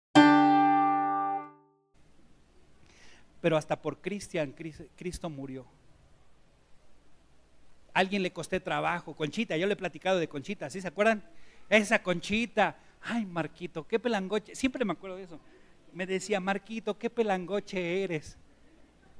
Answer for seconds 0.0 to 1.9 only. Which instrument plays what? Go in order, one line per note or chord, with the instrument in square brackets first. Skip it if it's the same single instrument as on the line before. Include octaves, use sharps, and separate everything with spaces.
[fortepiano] D3 D4 A5 [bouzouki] G4